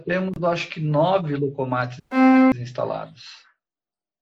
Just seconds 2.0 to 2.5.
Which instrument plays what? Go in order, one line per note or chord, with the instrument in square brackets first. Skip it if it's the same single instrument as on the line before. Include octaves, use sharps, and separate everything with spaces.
[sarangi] C4